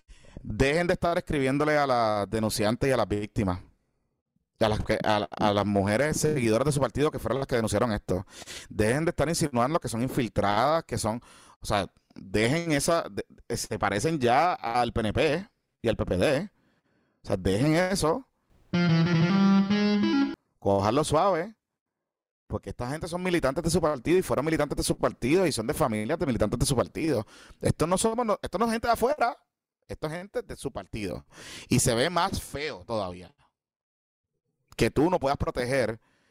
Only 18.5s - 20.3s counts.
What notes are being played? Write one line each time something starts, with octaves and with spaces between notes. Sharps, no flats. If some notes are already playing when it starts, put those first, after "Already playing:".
F3
E3
F3
E3
F3
G3
G#3
E4
C#4